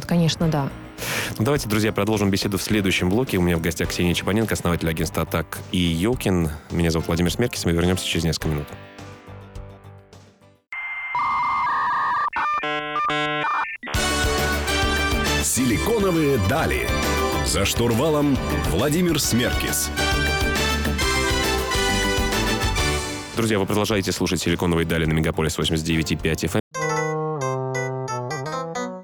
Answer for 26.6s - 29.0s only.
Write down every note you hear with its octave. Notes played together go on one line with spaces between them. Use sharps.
D#3 C5
B4
A4
B4
C3 C5
B4
B2 A4
D#3 G4
C3
D#3 D#4
E3 C4
F#3 B3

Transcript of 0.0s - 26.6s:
Конечно, да. Ну, давайте, друзья, продолжим беседу в следующем блоке. У меня в гостях Ксения Чапаненко, основатель агентства «Атак» и Йокин. Меня зовут Владимир Смеркис. Мы вернемся через несколько минут. Силиконовые дали. За штурвалом Владимир Смеркис. Друзья, вы продолжаете слушать «Силиконовые дали» на Мегаполис 89.5 FM.